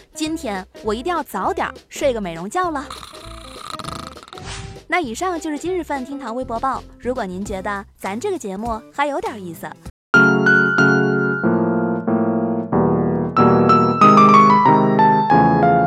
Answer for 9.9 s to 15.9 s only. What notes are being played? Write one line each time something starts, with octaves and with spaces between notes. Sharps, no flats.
C#3 F#3 A3 F6
F#6
C#3 F#3 A3 F6
A2 F3 A#3
A2 F3 A#3
E2 B2 G3 A#3
E2 B2 G3 A#3 E6
E6
C3 D#3 G#3 D#6
D6
D6
C#6
B5
C3 D#3 G#3 A#5
A5
E2 C#3 F3 A3 G#5
F5